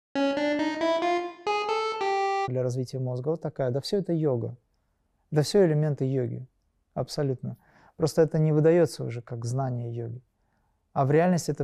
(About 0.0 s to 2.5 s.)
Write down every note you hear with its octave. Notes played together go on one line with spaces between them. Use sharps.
C#4
D4
D#4
E4
F4
G#4
A4
G4